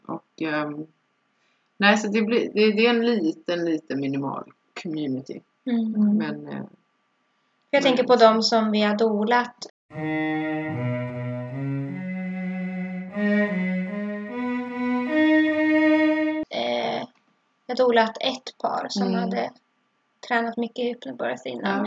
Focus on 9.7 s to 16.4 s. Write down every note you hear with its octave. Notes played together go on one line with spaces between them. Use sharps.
D#3
B2
B2
C#3
F#3
G#3
F#3
G#3
B3
B3
D#4
D#4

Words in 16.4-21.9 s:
Eh, jag har dolat ett par som Mm. hade tränat mycket hypnobirth innan.